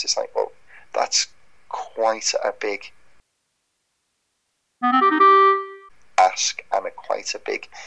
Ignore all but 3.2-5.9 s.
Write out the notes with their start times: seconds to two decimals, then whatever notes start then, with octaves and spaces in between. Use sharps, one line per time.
4.83 B3
4.92 C4
5.02 G4
5.11 D#4
5.20 G4